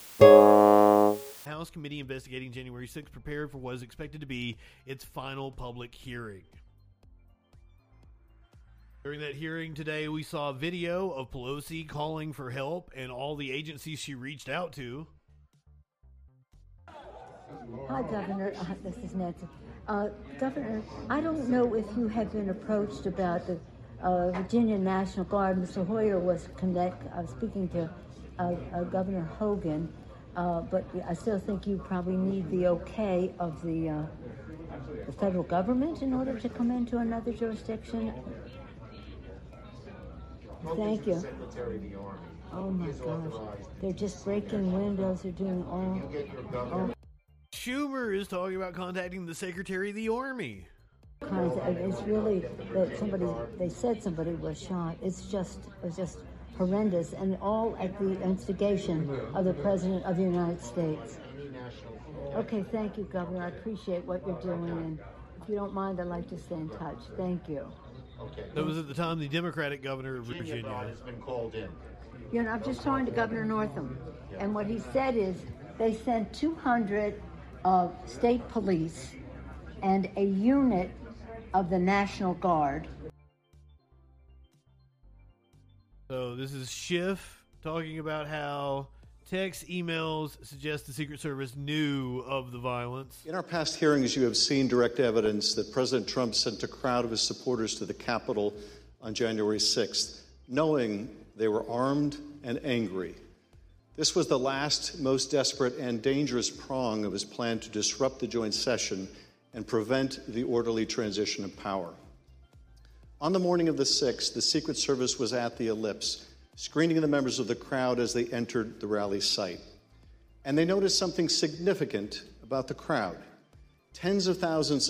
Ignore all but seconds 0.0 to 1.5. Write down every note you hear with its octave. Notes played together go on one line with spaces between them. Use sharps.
G#2 G#4 C#5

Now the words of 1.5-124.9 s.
House committee investigating January 6 prepared for what is expected to be its final public hearing. During that hearing today, we saw a video of Pelosi calling for help and all the agencies she reached out to. Hi, Governor. Uh, this is Nancy. Uh, Governor, I don't know if you have been approached about the uh, Virginia National Guard. Mr. Hoyer was connect, uh, speaking to uh, uh, Governor Hogan, but I still think you probably need the okay of the, the federal government in order to come into another jurisdiction. Thank you. Secretary of the Army. Oh my gosh. They're just breaking windows. They're doing all. all Schumer is talking about contacting the Secretary of the Army. It's really that somebody. They said somebody was shot. It's just. It's just horrendous, and all at the instigation of the President of the United States. Okay, thank you, Governor. I appreciate what you're doing, and if you don't mind, I'd like to stay in touch. Thank you. Okay. That was at the time the Democratic governor of Virginia, Virginia has been called in. You know, I'm just talking to Governor Northam, yeah. and what he said is they sent 200 of state police and a unit of the National Guard. So this is Schiff talking about how Texts, emails suggest the Secret Service knew of the violence. In our past hearings, you have seen direct evidence that President Trump sent a crowd of his supporters to the Capitol on January 6th, knowing they were armed and angry. This was the last, most desperate, and dangerous prong of his plan to disrupt the joint session and prevent the orderly transition of power. On the morning of the 6th, the Secret Service was at the ellipse screening the members of the crowd as they entered the rally site. And they noticed something significant about the crowd. Tens of thousands